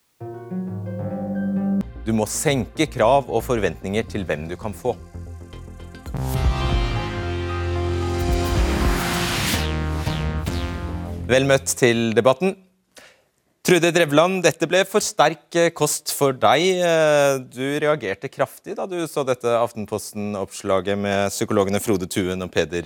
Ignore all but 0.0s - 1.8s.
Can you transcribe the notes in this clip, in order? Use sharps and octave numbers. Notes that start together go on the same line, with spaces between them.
A#2
F#4
F#3
G#2
C5
G1
G3
G6
G3